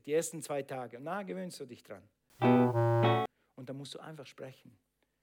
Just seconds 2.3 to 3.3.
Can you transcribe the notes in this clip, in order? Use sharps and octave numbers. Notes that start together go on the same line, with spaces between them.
B2 B3 E4 G4
B2
A#2
A3 C#4 F#4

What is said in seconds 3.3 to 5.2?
Und dann musst du einfach sprechen.